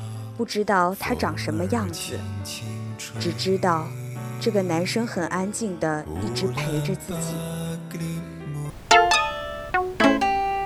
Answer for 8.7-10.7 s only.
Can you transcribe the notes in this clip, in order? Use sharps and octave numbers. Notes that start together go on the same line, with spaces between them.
F4 A4 A#4 F5
D5 E5 A5 D#6
F#4
A3 C#4 E4 C5
G4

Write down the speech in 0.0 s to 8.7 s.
不知道他长什么样子，只知道这个男生很安静的一直陪着自己。